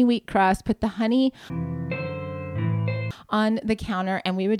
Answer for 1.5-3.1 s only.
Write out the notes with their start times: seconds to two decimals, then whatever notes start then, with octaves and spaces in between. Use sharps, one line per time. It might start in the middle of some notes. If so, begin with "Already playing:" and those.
Already playing: F2 C3 E3
1.91 F#2 D3 C5
2.55 A2 E3
2.88 C5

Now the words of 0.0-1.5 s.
wheat crust, put the honey